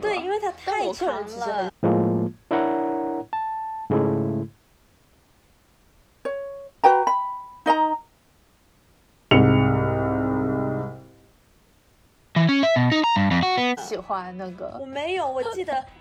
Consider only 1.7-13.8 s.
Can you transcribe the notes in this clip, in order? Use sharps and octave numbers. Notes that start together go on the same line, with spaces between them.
A2 F3 G#3 A#3 F4
D4 E4 A#4 C#5 F#5 A#5
A5
G#2 C#3 G#3 A3 E4
C#5
F#4 B4 G5 A#5
B5
D#4 D#5 F5 A#5
C2 G#2 C#7 F7
E3
C#4
E5
B2
D#4
A#5
G2
F2
F#4
B3